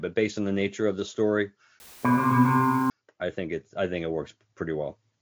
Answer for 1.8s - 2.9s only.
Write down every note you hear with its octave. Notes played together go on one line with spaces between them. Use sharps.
B2
C3
B2
C3